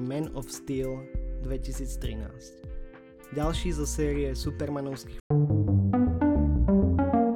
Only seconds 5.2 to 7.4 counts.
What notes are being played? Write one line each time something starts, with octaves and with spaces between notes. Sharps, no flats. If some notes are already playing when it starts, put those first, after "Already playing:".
D3
G#2
G2
B3
E2
D4
D2
A#1
G3
F2
C#4
A#3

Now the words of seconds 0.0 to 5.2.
Man of Steel 2013. Ďalší zo série Supermanovských